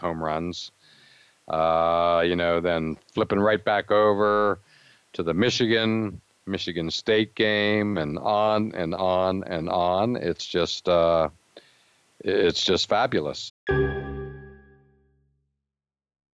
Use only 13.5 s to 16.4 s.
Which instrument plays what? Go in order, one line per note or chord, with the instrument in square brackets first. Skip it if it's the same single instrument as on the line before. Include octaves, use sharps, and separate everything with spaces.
[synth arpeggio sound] C#2 G4 G#6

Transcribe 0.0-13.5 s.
home runs. Uh, you know, then flipping right back over to the Michigan Michigan State game and on and on and on. It's just uh, it's just fabulous.